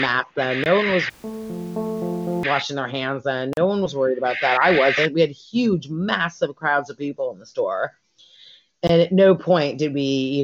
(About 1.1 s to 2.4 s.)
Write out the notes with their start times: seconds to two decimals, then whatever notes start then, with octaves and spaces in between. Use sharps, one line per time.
1.24 A3
1.50 F3
1.76 A3
2.02 F3
2.27 F3